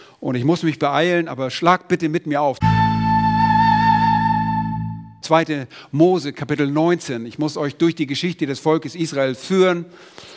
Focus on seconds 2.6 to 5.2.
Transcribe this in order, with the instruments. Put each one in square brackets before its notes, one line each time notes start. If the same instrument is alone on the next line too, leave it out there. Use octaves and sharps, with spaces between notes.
[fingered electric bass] A1 [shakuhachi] A5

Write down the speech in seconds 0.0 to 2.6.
Und ich muss mich beeilen, aber schlag bitte mit mir auf.